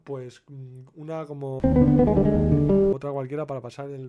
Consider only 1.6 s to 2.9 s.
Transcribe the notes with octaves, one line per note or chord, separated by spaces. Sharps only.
D#2 C4
B3
D3
B3
D#2 B3
G#3
D3 G3
G#3
D#2
D3
G3